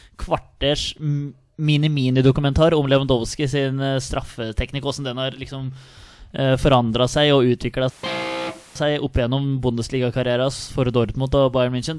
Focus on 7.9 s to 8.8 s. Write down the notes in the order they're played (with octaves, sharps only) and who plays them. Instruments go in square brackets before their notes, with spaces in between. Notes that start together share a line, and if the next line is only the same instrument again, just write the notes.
[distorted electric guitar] E4 C5